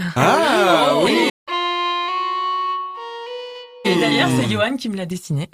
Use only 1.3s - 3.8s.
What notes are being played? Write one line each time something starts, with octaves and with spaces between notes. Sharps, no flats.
F4
F#4
A#4
B4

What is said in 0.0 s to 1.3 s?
Ah, oui.